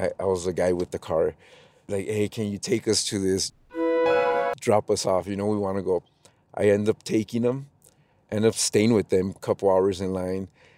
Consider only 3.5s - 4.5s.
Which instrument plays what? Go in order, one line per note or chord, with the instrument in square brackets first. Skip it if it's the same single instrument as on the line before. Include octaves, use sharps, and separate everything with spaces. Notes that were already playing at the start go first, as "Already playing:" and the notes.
[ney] E4 [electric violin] B4
[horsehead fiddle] C#5 [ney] F5 [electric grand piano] G#5 E6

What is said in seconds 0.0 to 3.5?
I, I was the guy with the car. Like, hey, can you take us to this?